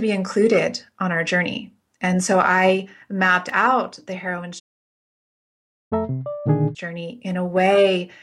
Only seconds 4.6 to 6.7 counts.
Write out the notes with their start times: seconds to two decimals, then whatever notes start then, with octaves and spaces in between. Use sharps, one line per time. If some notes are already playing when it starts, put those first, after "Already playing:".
5.92 F2 A3 A4 E5 A#5
6.09 C3
6.26 D5
6.46 A#2 D3 D#3 D4 G#4